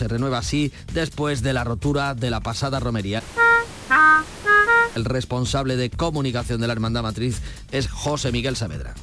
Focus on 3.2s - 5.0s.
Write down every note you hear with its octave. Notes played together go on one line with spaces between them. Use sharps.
A#4
C4
D#4
G#4
A#4